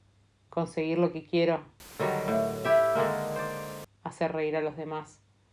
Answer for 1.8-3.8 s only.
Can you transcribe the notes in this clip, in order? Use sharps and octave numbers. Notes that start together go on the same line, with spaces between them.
D3 D#3 F#3 G3
A2
E4 G4 E5
D3 D#3 G#3 A#3
C5 D5